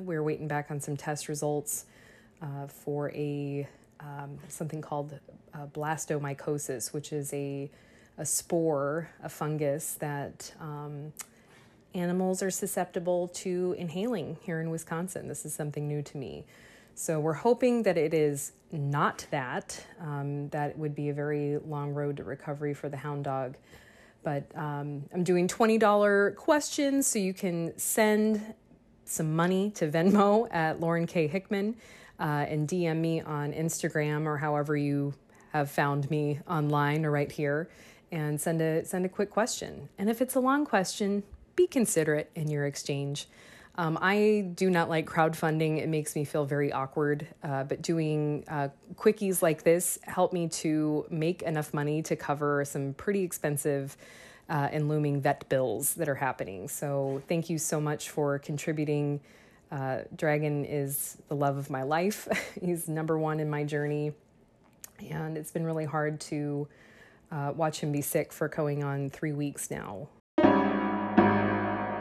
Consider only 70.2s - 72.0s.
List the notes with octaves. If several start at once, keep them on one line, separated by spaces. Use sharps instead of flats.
D#4
G#1 G#2 G3 C#4
G#1 G#2 G3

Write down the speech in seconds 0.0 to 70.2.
We're waiting back on some test results uh, for a um, something called uh, blastomycosis, which is a a spore, a fungus that um, animals are susceptible to inhaling here in Wisconsin. This is something new to me. So we're hoping that it is not that. Um, that would be a very long road to recovery for the hound dog. But um, I'm doing $20 questions so you can send some money to Venmo at Lauren K. Hickman uh, and DM me on Instagram or however you have found me online or right here and send a send a quick question. And if it's a long question, be considerate in your exchange. Um, I do not like crowdfunding. It makes me feel very awkward. Uh, but doing uh, quickies like this help me to make enough money to cover some pretty expensive uh, and looming vet bills that are happening. So thank you so much for contributing. Uh, Dragon is the love of my life. He's number one in my journey. And it's been really hard to uh, watch him be sick for going on three weeks now.